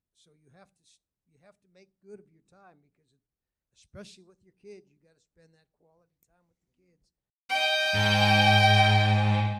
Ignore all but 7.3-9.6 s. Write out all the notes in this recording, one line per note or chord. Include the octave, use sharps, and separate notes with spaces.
D#5 G5
G#2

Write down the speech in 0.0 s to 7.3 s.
so you have to, you have to make good of your time because it, especially with your kids, you got to spend that quality time with the kids